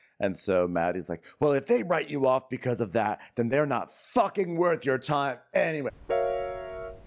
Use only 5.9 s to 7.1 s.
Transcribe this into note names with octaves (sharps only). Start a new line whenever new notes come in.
F#4 A#4 C#5 E5 F5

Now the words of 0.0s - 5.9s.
And so Maddie's like, well, if they write you off because of that, then they're not fucking worth your time anyway.